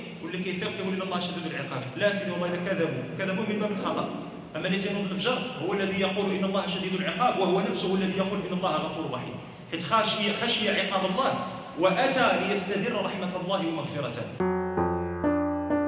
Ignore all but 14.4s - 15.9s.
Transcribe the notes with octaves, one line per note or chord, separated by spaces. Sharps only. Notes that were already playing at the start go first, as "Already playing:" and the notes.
Already playing: F2 F#3
F2
D4
D4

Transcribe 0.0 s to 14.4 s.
واللي كيفيق كيقول إن الله شديد العقاب؟ لا سيدي والله كذبوا. كذبوا من باب الخطأ. أما اللي تنوض الفجر هو الذي يقول إن الله شديد العقاب وهو نفسه الذي يقول إن الله غفور رحيم. حيت خشي خشي عقاب الله وأتى ليستدر رحمة الله ومغفرته